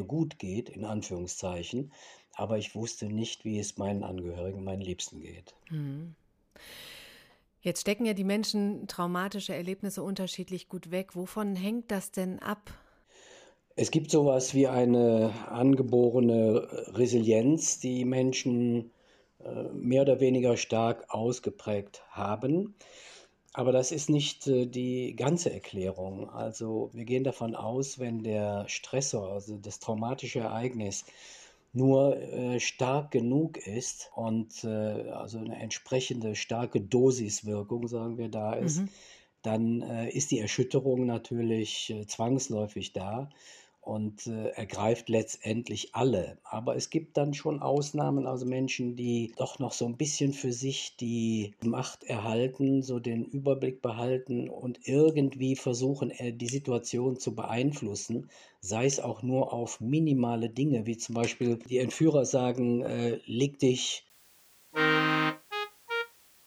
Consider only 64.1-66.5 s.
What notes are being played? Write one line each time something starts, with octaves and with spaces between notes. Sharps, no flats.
D#3 C4 D#4 A#4
G#4
A#4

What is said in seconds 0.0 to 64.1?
gut geht, in Anführungszeichen, aber ich wusste nicht, wie es meinen Angehörigen, meinen Liebsten geht. Mhm. Jetzt stecken ja die Menschen traumatische Erlebnisse unterschiedlich gut weg. Wovon hängt das denn ab? Es gibt sowas wie eine angeborene Resilienz, die Menschen mehr oder weniger stark ausgeprägt haben. Aber das ist nicht äh, die ganze Erklärung. Also wir gehen davon aus, wenn der Stressor, also das traumatische Ereignis, nur äh, stark genug ist und äh, also eine entsprechende starke Dosiswirkung, sagen wir, da ist, mhm. dann äh, ist die Erschütterung natürlich äh, zwangsläufig da und äh, ergreift letztendlich alle. Aber es gibt dann schon Ausnahmen, also Menschen, die doch noch so ein bisschen für sich die Macht erhalten, so den Überblick behalten und irgendwie versuchen, äh, die Situation zu beeinflussen, sei es auch nur auf minimale Dinge, wie zum Beispiel die Entführer sagen, äh, leg, dich,